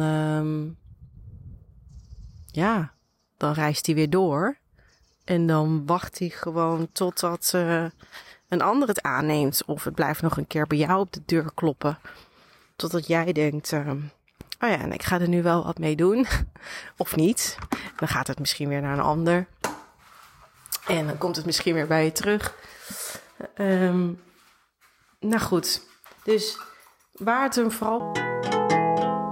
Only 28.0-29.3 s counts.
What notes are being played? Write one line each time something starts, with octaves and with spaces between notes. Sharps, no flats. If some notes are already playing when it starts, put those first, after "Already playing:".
Already playing: E3 G#3
B2 B4
G#3 B3
A4
E3 G#4
G#3 C4